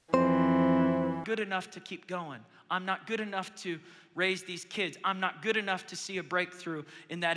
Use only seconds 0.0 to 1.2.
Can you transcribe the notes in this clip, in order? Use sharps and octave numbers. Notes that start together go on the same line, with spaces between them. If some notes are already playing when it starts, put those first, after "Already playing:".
F2 E3 C4 C5